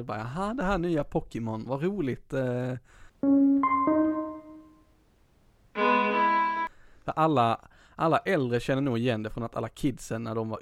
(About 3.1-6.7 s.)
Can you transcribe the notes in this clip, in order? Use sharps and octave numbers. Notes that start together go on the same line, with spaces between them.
C#4
C6
D#4
G#3 B3
E4